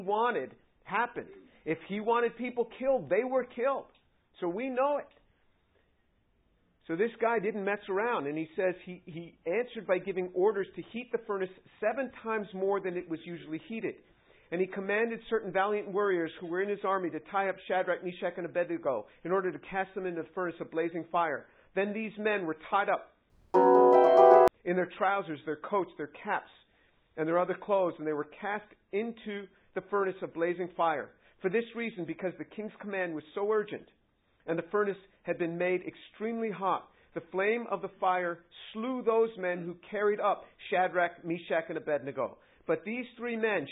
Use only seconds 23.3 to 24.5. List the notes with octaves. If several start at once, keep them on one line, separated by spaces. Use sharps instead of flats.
F#3 B3 C#4
G#3
D#5 E5 G5
F#4 C6
G4 B4 C5
F#4 G#4 C#5 E5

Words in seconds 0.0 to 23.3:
wanted, happened. If he wanted people killed, they were killed. So we know it. So this guy didn't mess around, and he says he, he answered by giving orders to heat the furnace seven times more than it was usually heated. And he commanded certain valiant warriors who were in his army to tie up Shadrach, Meshach, and Abednego in order to cast them into the furnace of blazing fire. Then these men were tied up